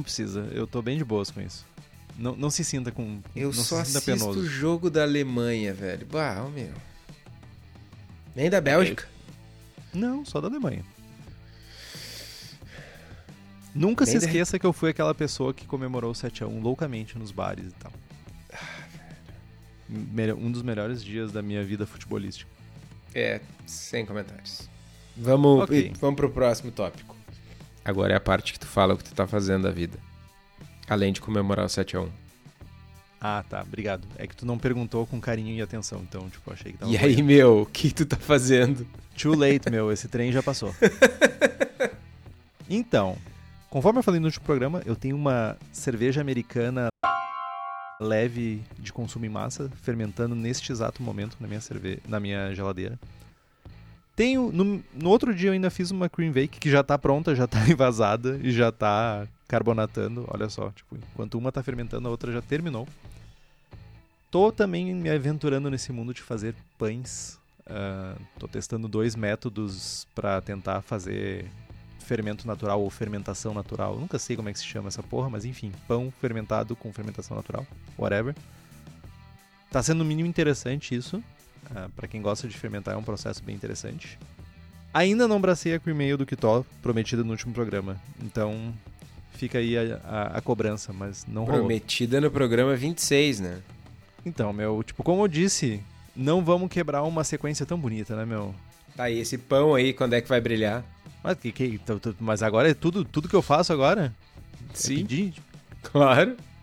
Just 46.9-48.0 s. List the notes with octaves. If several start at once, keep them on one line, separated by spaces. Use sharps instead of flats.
F5 G5 C6 C#6 E6 F6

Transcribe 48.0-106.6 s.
leve de consumo em massa fermentando neste exato momento na minha, cerve... na minha geladeira. Tenho. No, no outro dia eu ainda fiz uma cream bake que já tá pronta, já tá envasada e já tá carbonatando. Olha só, tipo, enquanto uma tá fermentando, a outra já terminou. Tô também me aventurando nesse mundo de fazer pães. Ah, tô testando dois métodos para tentar fazer fermento natural ou fermentação natural. Eu nunca sei como é que se chama essa porra, mas enfim, pão fermentado com fermentação natural, whatever. Tá sendo no mínimo interessante isso. Ah, para quem gosta de fermentar é um processo bem interessante. Ainda não bracei a cream ale do Kitó, prometida no último programa. Então fica aí a, a- a cobrança, mas não rolou. Prometida no programa 26, né? Então, meu, tipo, como eu disse, não vamos quebrar uma sequência tão bonita, né, meu? Tá aí, esse pão aí, quando é que vai brilhar? Mas, que, que, mas agora é tudo, tudo que eu faço agora? É pedir, claro.